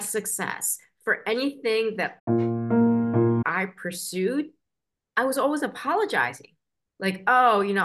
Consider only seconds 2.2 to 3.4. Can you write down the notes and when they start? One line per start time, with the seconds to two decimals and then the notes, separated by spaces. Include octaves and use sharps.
2.27 A#2
2.70 A#3
3.14 A#2